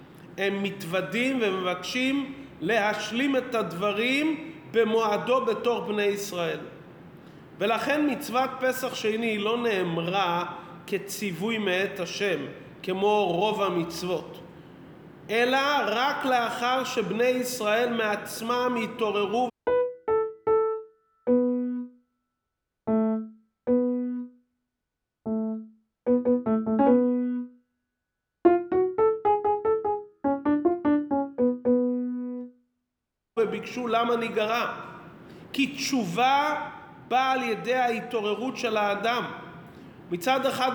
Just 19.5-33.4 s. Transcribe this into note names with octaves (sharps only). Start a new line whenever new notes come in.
B4
A4
A4
B3
A3
B3
A3
B3
B3
A3
A3
C#4
B3
F4
F#4
A4
G#4
G#4
A4
G#4
C#4
D4
F4
D4
C#4
B3
B3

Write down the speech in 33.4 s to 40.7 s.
וביקשו למה ניגרע. כי תשובה באה על ידי ההתעוררות של האדם. מצד אחד